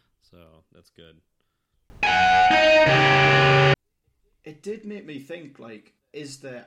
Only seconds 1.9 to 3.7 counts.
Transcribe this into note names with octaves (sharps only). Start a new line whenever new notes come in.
F#5 G#5
D#4
C#3 G4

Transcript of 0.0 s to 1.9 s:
So that's good.